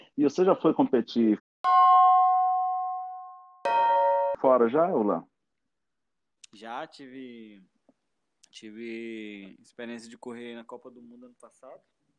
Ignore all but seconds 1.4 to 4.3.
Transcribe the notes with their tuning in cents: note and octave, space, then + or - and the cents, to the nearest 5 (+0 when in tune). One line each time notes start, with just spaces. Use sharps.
F#5 +0 C6 +35
C#5 +20 F5 +0 A#5 -10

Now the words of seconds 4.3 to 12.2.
fora já, Lan? Já tive tive experiência de correr na Copa do Mundo ano passado.